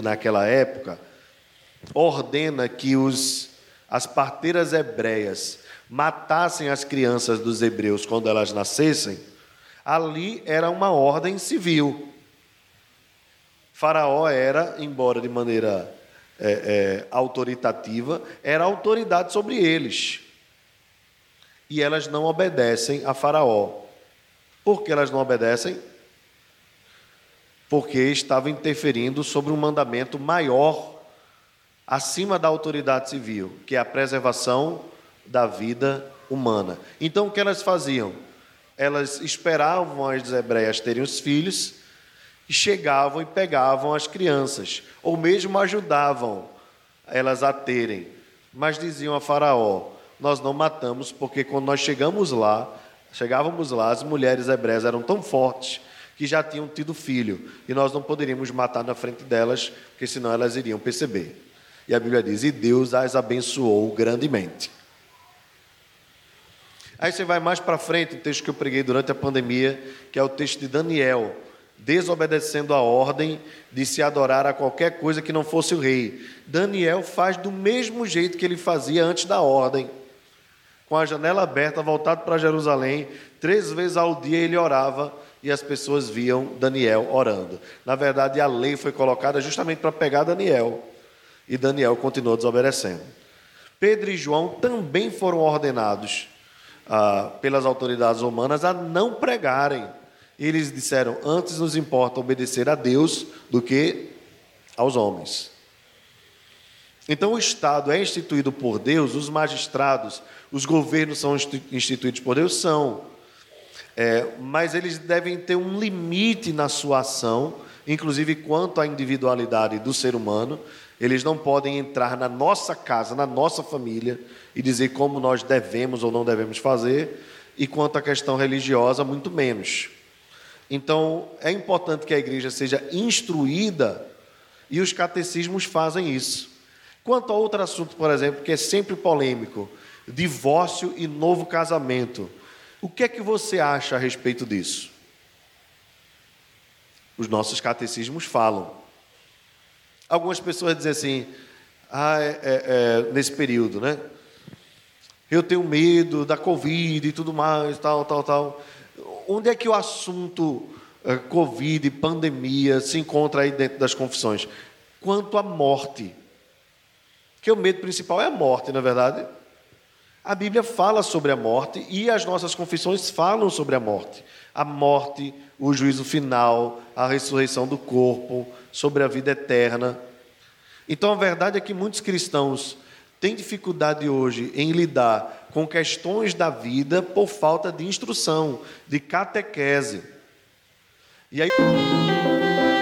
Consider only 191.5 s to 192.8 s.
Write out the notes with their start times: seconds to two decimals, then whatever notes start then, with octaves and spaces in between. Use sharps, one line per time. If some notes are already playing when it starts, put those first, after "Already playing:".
Already playing: C5
191.58 E3 A#3
191.75 C#3 G#4
191.91 E3 A#3
192.08 F3 G4
192.25 C4 E4
192.41 F3 G4
192.57 C4 E4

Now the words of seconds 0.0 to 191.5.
naquela época, ordena que os, as parteiras hebreias matassem as crianças dos hebreus quando elas nascessem, ali era uma ordem civil. Faraó era, embora de maneira é, é, autoritativa, era autoridade sobre eles. E elas não obedecem a Faraó. Por que elas não obedecem? porque estava interferindo sobre um mandamento maior acima da autoridade civil, que é a preservação da vida humana. Então o que elas faziam? Elas esperavam as hebreias terem os filhos e chegavam e pegavam as crianças, ou mesmo ajudavam elas a terem, mas diziam a Faraó: Nós não matamos, porque quando nós chegamos lá, chegávamos lá, as mulheres hebreias eram tão fortes que já tinham tido filho, e nós não poderíamos matar na frente delas, porque senão elas iriam perceber. E a Bíblia diz: E Deus as abençoou grandemente. Aí você vai mais para frente, o texto que eu preguei durante a pandemia, que é o texto de Daniel, desobedecendo a ordem de se adorar a qualquer coisa que não fosse o rei. Daniel faz do mesmo jeito que ele fazia antes da ordem. Com a janela aberta, voltado para Jerusalém, três vezes ao dia ele orava e as pessoas viam Daniel orando. Na verdade, a lei foi colocada justamente para pegar Daniel. E Daniel continuou desobedecendo. Pedro e João também foram ordenados ah, pelas autoridades romanas a não pregarem. Eles disseram: antes nos importa obedecer a Deus do que aos homens. Então, o Estado é instituído por Deus, os magistrados, os governos são instituídos por Deus, são. É, mas eles devem ter um limite na sua ação, inclusive quanto à individualidade do ser humano, eles não podem entrar na nossa casa, na nossa família e dizer como nós devemos ou não devemos fazer, e quanto à questão religiosa, muito menos. Então, é importante que a igreja seja instruída e os catecismos fazem isso. Quanto a outro assunto, por exemplo, que é sempre polêmico, divórcio e novo casamento. O que é que você acha a respeito disso? Os nossos catecismos falam. Algumas pessoas dizem assim, ah, é, é, é, nesse período, né? Eu tenho medo da Covid e tudo mais, tal, tal, tal. Onde é que o assunto é, Covid, pandemia, se encontra aí dentro das confissões? Quanto à morte. Que o medo principal é a morte, na é verdade. A Bíblia fala sobre a morte e as nossas confissões falam sobre a morte. A morte, o juízo final, a ressurreição do corpo, sobre a vida eterna. Então a verdade é que muitos cristãos têm dificuldade hoje em lidar com questões da vida por falta de instrução, de catequese. E aí